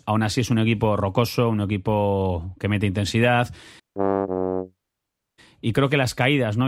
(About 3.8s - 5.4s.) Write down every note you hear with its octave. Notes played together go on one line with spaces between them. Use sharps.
G2
F#2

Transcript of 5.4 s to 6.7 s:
y creo que las caídas ¿no?